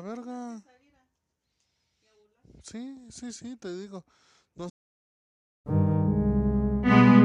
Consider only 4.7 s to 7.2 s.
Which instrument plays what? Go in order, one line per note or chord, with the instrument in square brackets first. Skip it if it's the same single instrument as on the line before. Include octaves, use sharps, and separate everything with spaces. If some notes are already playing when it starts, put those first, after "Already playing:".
[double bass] G2 D#3
C2 G#3
[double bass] B2 G3 [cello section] G#3 B3